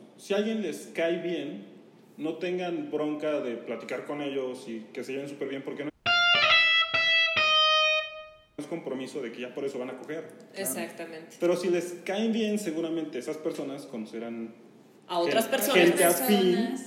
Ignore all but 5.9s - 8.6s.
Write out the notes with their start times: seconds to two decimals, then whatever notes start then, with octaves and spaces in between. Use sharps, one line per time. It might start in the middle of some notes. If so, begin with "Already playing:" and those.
6.07 F5
6.35 D5
6.42 D#5
6.50 E5
6.94 E5
7.37 D#5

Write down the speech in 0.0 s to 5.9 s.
si a alguien les cae bien, no tengan bronca de platicar con ellos y que se lleven súper bien, porque no